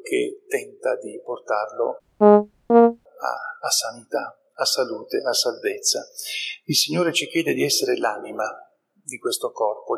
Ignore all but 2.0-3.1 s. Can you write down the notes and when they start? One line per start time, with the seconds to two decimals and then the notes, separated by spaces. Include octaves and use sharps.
2.21 G#3
2.70 A#3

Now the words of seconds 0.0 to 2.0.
che tenta di portarlo